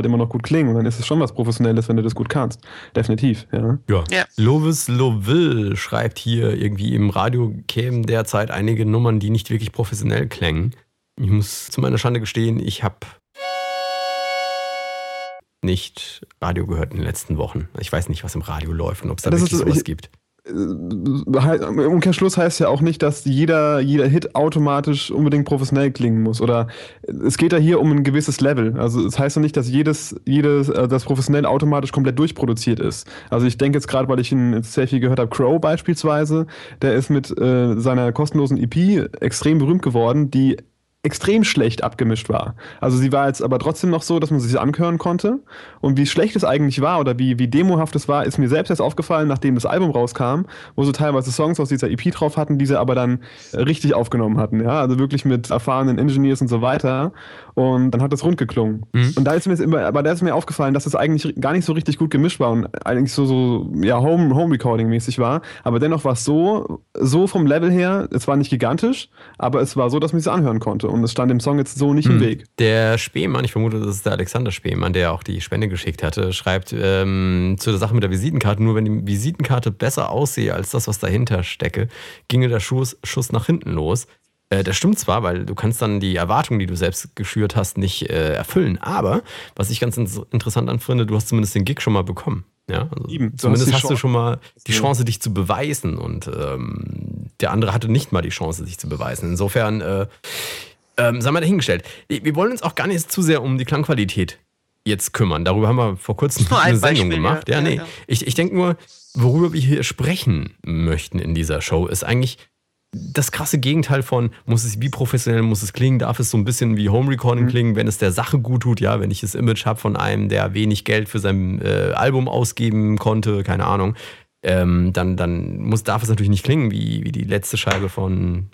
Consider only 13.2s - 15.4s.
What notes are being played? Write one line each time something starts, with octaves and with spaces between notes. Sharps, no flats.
C#5 F#5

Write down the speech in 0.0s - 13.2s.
halt immer noch gut klingen. Und dann ist es schon was Professionelles, wenn du das gut kannst. Definitiv, ja. Ja. Ja. Lovis Loville schreibt hier irgendwie im Radio kämen derzeit einige Nummern, die nicht wirklich professionell klängen. Ich muss zu meiner Schande gestehen, ich habe